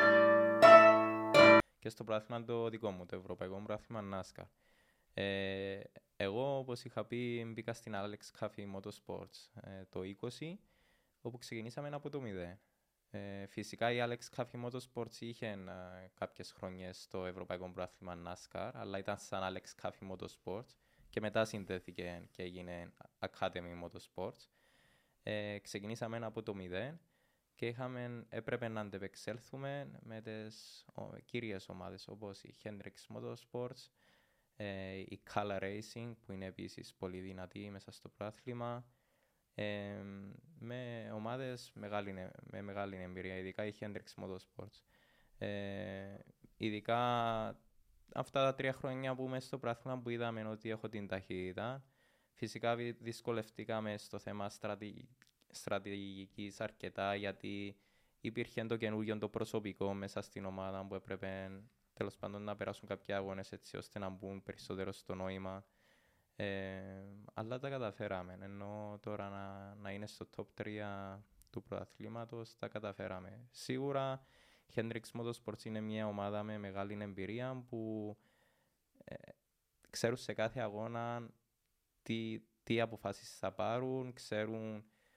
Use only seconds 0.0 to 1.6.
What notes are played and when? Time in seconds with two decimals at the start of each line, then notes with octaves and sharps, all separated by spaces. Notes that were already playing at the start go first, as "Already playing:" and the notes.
Already playing: A2 G3 D5
0.62 A2 A3 E5
1.34 A2 G3 D5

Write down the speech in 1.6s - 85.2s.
και στο πρόθυμα το δικό μου, το Ευρωπαϊκό Πρόθυμα NASCAR. Ε, εγώ, όπως είχα πει, μπήκα στην Alex Cafe Motorsports ε, το 20, όπου ξεκινήσαμε από το 0. Ε, φυσικά η Alex Cafe Motorsports είχε ε, κάποιες χρονιές στο Ευρωπαϊκό Πρόθυμα NASCAR, αλλά ήταν σαν Alex Cafe Motorsports και μετά συνδέθηκε και έγινε Academy Motorsports. Ε, ξεκινήσαμε από το 0 και είχαμε, έπρεπε να αντεπεξέλθουμε με τις ο, κύριες ομάδες όπως η Hendrix Motorsports, ε, η Kala Racing που είναι επίσης πολύ δυνατή μέσα στο πρόθλημα ε, με ομάδες μεγάλη, με μεγάλη εμπειρία, ειδικά η Hendrix Motorsports. Ε, ειδικά αυτά τα τρία χρόνια που είμαι στο πρόθυμα που είδαμε ότι έχω την ταχύτητα, φυσικά βι- δυσκολευτήκαμε στο θέμα στρατη... στρατηγικής αρκετά γιατί υπήρχε το καινούργιο το προσωπικό μέσα στην ομάδα που έπρεπε τέλος πάντων να περάσουν κάποιοι αγώνες έτσι ώστε να μπουν περισσότερο στο νόημα. Ε, αλλά τα καταφέραμε. Ενώ τώρα να, να είναι στο top 3 του πρωταθλήματος τα καταφέραμε. Σίγουρα η Hendrix Motorsports είναι μια ομάδα με μεγάλη εμπειρία που ε, ξέρουν σε κάθε αγώνα τι, τι αποφάσεις θα πάρουν, ξέρουν